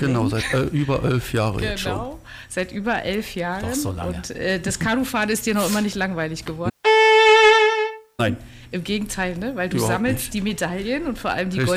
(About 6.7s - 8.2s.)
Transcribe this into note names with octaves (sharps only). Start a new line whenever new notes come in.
A4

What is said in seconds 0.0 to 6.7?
Genau, seit äh, über elf Jahren jetzt schon. Genau, seit über elf Jahren. Doch so lange. Und äh, das Kanufahren ist dir noch immer nicht langweilig geworden.